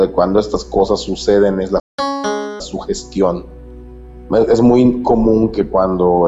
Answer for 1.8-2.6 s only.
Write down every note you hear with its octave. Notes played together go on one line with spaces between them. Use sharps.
C#4
G#3